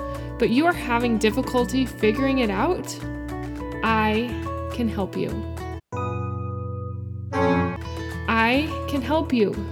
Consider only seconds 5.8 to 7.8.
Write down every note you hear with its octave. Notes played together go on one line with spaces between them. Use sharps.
F#2 A#2 B4 D#6
F2 C#4 A4 G5 C6